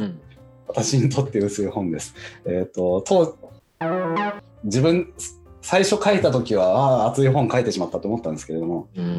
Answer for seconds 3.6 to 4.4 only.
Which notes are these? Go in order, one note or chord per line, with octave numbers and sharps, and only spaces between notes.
E3
F#3
E3
G#3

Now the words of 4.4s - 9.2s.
自分、最初書いた時は、ああ、熱い本書いてしまったと思ったんですけれども、うん。